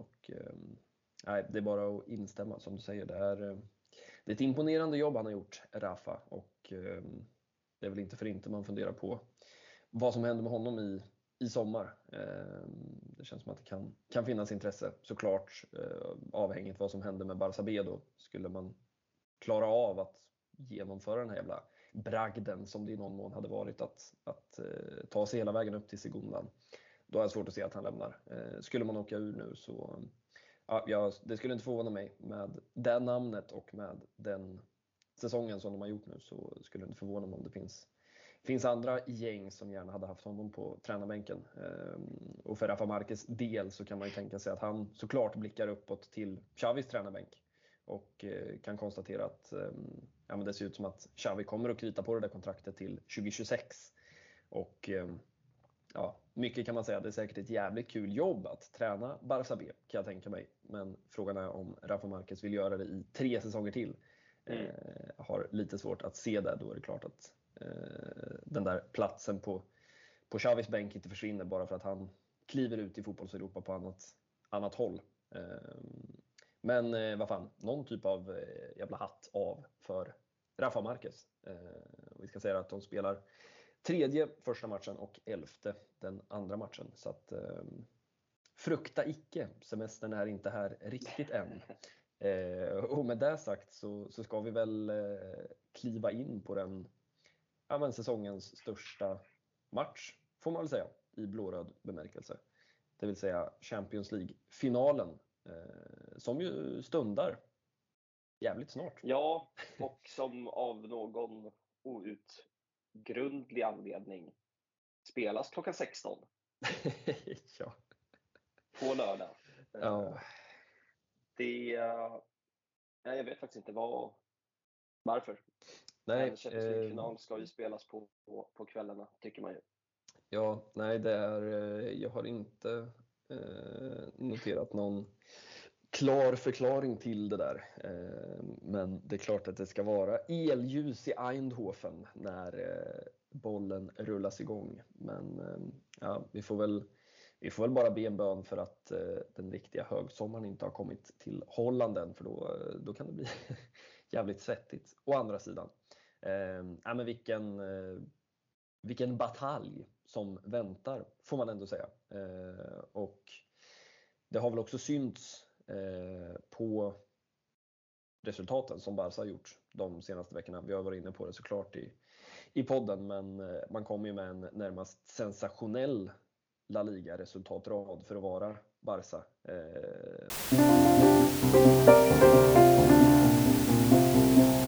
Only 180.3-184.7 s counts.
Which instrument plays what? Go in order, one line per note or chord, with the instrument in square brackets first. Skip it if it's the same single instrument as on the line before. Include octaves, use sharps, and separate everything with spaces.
[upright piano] C3
D4
F4
F2
F4
C3
D4 G4
C3
C2
G4 C5
C3
C3 A#4 D5
D2
G4 C5
C3
C3 F4
D2
D4
C3
A#2
C2
A#2
C3 F4
C2
C3